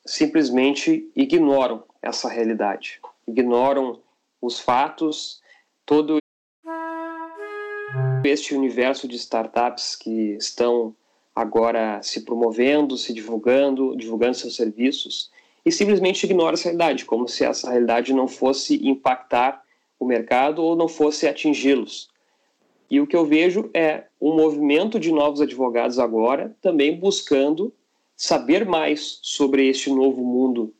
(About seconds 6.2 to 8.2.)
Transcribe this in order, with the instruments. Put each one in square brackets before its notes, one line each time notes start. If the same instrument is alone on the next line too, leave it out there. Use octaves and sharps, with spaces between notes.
[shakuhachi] E4
G#4
[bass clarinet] C3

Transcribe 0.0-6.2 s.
simplesmente ignoram essa realidade, ignoram os fatos, todo